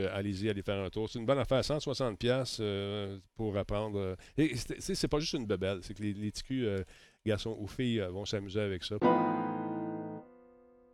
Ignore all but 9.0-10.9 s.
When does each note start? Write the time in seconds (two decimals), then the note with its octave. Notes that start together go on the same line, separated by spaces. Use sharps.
9.02 A2 E3 F3 B3 D#4 B5